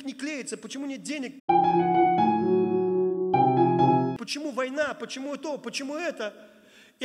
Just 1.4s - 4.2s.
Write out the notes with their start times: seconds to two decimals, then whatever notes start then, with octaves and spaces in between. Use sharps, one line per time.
1.48 F3 G5
1.64 G#5
1.72 F3
1.79 F#5
1.94 F3 F#5
2.18 A2 G#5
2.41 F#3
2.64 F#3
2.87 F#3
3.10 F#3
3.33 C3 G5
3.57 F3 G#5
3.79 C3 G#5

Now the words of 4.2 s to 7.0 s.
почему война, почему то, почему это. И